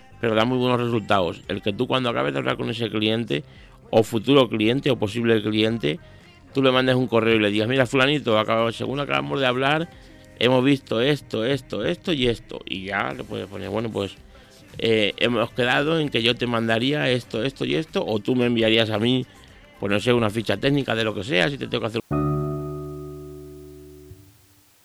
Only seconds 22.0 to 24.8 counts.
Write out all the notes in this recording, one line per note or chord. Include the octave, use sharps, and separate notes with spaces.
D2 D4 F#4 E5 D#6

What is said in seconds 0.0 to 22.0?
pero da muy buenos resultados. El que tú cuando acabes de hablar con ese cliente, o futuro cliente, o posible cliente, tú le mandes un correo y le digas, mira, fulanito, según acabamos de hablar, hemos visto esto, esto, esto y esto. Y ya le puedes poner, bueno, pues eh, hemos quedado en que yo te mandaría esto, esto y esto, o tú me enviarías a mí, pues no sé, una ficha técnica de lo que sea, si te tengo que hacer